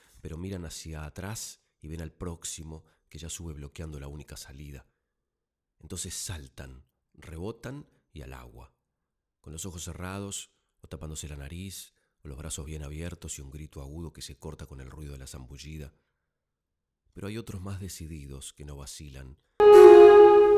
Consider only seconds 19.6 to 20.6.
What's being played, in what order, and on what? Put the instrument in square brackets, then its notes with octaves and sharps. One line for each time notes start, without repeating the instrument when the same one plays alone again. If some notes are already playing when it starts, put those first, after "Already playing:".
Already playing: [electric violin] G#4
[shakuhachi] F#4
F4